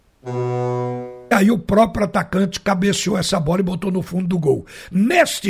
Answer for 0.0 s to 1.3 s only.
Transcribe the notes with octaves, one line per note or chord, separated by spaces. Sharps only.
B2